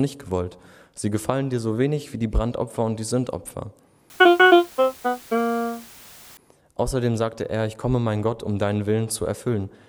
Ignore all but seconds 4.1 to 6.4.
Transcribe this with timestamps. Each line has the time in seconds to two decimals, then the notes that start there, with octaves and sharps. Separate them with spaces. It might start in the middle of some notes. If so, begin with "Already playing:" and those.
4.20 F#4
4.25 F4
4.40 F#4
4.52 F4
4.79 C4
5.05 B3
5.32 A#3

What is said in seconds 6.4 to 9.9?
Außerdem sagte er, ich komme, mein Gott, um deinen Willen zu erfüllen.